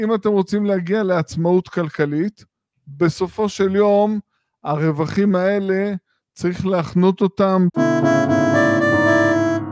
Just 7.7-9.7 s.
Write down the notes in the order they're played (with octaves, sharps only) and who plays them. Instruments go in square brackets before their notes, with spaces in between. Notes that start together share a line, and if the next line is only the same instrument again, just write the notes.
[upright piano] B2 D3 [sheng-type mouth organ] E4
[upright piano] A2 C#3 [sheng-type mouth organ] E4
[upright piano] G#2 B2 [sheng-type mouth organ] E4
[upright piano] A2 [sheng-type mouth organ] D5
[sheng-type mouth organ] D5
[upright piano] G#2
[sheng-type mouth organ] E4